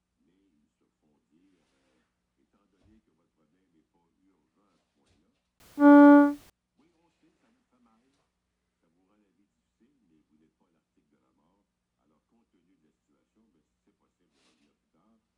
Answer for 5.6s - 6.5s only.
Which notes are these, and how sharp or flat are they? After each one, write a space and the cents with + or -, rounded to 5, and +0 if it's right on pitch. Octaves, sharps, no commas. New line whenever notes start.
D4 -30